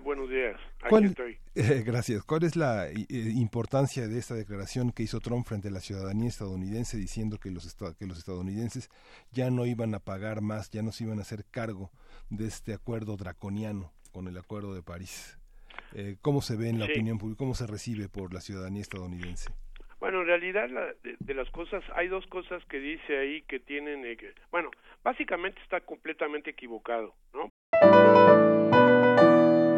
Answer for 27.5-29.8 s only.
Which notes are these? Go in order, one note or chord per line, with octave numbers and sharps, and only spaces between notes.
E5
A2 G3 D4 D5
B4
A4
B4
E3 A3 D4 D5
B2 B3 D4 B4
B4
B4
E3 B3 D4 D5